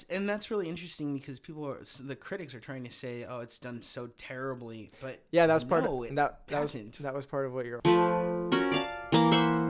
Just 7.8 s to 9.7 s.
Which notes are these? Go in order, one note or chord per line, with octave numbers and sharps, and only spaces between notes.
F3 A3 B4 A5
C#4 F#4 A#4
D5 F5 A5
E3 A#3 D6
C5 E5 F#5 C#6